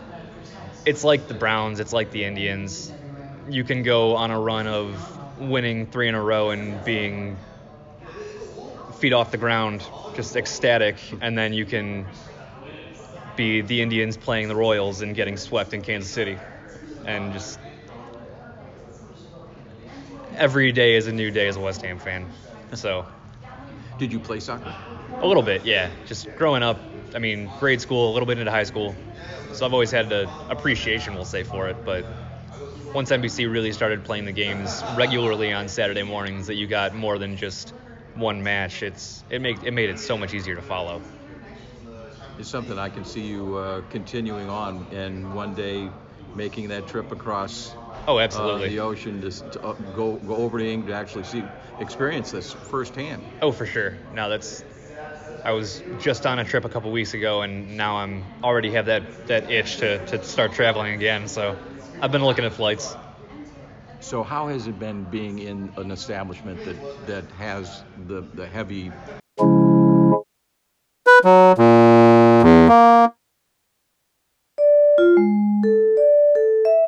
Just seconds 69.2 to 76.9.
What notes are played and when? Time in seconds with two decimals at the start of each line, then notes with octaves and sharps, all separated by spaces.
69.40 C#3 F3 G#3 C#4 E4
71.07 B4
71.24 F#3
71.58 A#2
72.43 E2
72.69 A#3
74.58 D5
74.98 F4
75.17 G#3
75.63 A4
75.97 D5
76.35 A4
76.65 E5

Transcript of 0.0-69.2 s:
It's like the Browns. It's like the Indians you can go on a run of winning three in a row and being feet off the ground, just ecstatic, and then you can be the Indians playing the Royals and getting swept in Kansas City, and just every day is a new day as a West Ham fan. So. Did you play soccer? A little bit, yeah. Just growing up, I mean, grade school, a little bit into high school. So I've always had an appreciation, we'll say, for it. But once NBC really started playing the games regularly on Saturday mornings, that you got more than just one match. It's it made it made it so much easier to follow. It's something I can see you uh, continuing on, and one day making that trip across. Oh, absolutely. Uh, the ocean to uh, go go over to England to actually see experience this firsthand. Oh, for sure. Now that's. I was just on a trip a couple weeks ago, and now I'm already have that that itch to to start traveling again. So I've been looking at flights. So how has it been being in an establishment that that has the the heavy